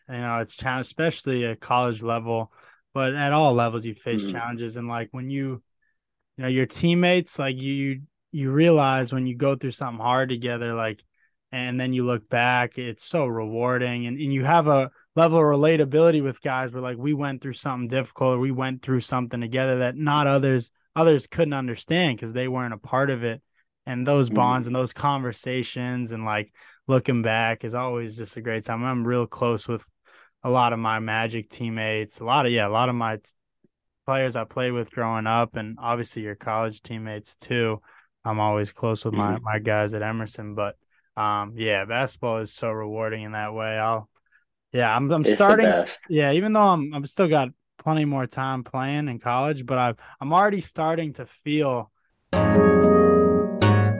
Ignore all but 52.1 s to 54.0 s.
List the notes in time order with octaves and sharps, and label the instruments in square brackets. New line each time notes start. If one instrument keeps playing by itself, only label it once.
[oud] F2 G#2 [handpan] C#5 D#5
[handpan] F#3 G3 C#5 [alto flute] G#4
[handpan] G3 A#3 D#5
[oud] G#2 F#4 [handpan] C#5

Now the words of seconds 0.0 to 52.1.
You know, it's challenge, especially at college level, but at all levels you face mm-hmm. challenges. And like when you, you know, your teammates, like you, you realize when you go through something hard together, like, and then you look back, it's so rewarding, and, and you have a level of relatability with guys where like we went through something difficult, or we went through something together that not others others couldn't understand because they weren't a part of it and those mm-hmm. bonds and those conversations and like looking back is always just a great time. I'm real close with a lot of my Magic teammates, a lot of yeah, a lot of my t- players I played with growing up, and obviously your college teammates too. I'm always close with my mm-hmm. my guys at Emerson, but um, yeah, basketball is so rewarding in that way. I'll yeah, I'm I'm it's starting yeah, even though I'm I'm still got plenty more time playing in college, but I've I'm already starting to feel